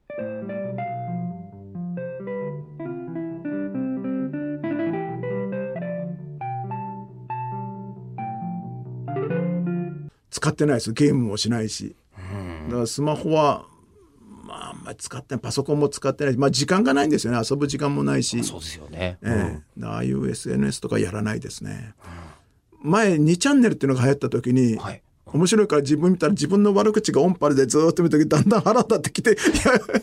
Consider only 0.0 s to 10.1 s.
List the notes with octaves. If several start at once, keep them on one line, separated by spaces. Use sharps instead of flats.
D5
A2 C5
G3
D5
B1
F5
B1
F3
G2
G2
F3
C3 C5
G3
B4
D2
D2
E4
C3 F4
E3
E4
C2
D4
G3
C3 C4
G3
C4
D2
D4
D2
A2 E4
D4
E4
E3
G4
B1
B4
G3
C3 C5
F3 E5
D5
D2
D2
B2 G5
G3
A5
B1
B1
B2 A5
G3
B1
B1
A2 G5
F3
B1
B1
D3 F5
G4
A4
F3 B4
C5
D2
F4
D2